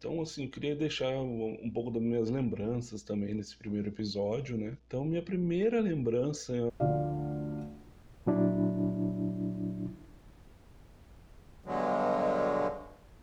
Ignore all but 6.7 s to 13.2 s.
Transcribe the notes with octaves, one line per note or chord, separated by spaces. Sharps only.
D2 D3 F3 A3 D5 F5
A#2 F#3 D4 E4
G2 B2 D3 F#3 G#3